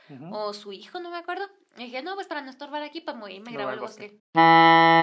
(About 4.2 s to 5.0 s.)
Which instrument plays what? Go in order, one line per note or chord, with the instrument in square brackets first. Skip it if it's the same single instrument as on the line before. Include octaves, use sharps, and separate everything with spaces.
[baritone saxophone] E3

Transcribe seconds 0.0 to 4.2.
o su hijo, no me acuerdo. Y dije, no, pues para no estorbar aquí, para pues, me grabo el bosque.